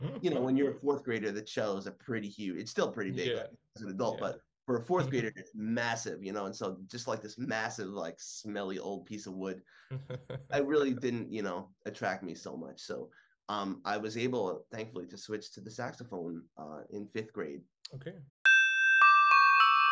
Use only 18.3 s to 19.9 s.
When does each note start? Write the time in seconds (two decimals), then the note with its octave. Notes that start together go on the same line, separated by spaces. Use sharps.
18.45 G6 E7
19.02 D6
19.31 C#6
19.60 E6